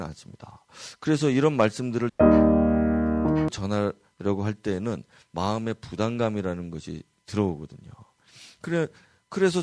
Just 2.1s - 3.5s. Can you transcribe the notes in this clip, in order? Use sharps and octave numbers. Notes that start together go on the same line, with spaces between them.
D#2 D#3 G3 D#5
D#3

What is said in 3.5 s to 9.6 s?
전하려고 할 때에는 마음의 부담감이라는 것이 들어오거든요. 그래 그래서